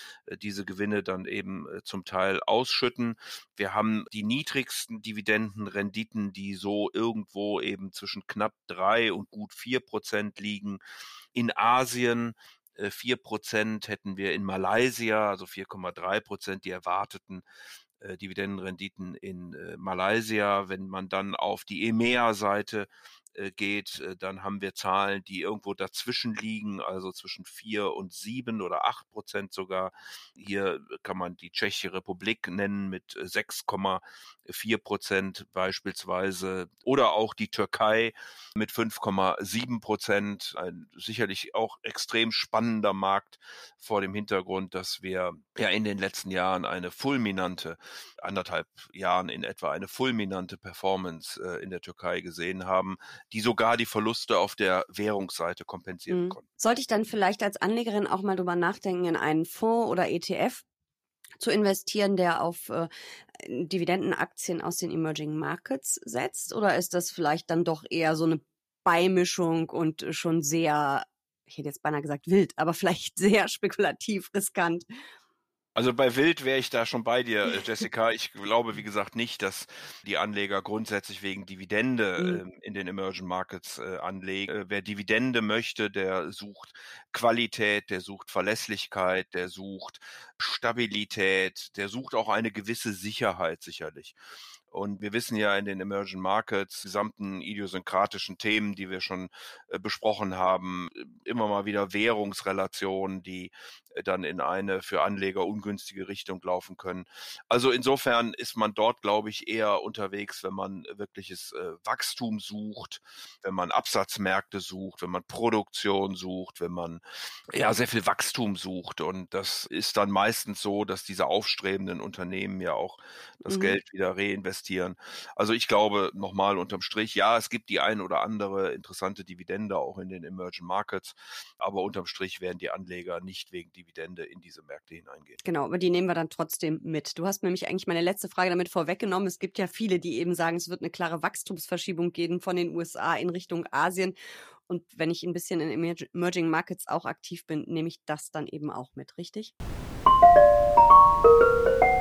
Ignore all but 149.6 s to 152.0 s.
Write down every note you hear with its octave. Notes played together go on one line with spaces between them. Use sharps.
C6
F5
D5
A#5
C#6
A#4
B4
C5
F#5